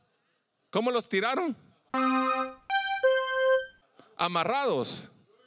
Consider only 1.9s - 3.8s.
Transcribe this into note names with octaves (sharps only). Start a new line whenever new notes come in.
C4 D#6
G5
C5 G6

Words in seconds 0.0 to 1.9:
¿Cómo los tiraron?